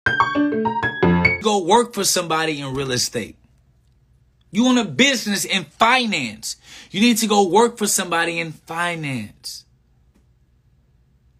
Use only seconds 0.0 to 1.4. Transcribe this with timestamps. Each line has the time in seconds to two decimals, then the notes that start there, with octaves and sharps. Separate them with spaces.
0.06 G6
0.20 C#6
0.35 D4
0.52 A3
0.65 A#5
0.83 G#6
1.03 F2
1.25 C#7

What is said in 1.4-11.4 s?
go work for somebody in real estate. You want a business in finance, you need to go work for somebody in finance.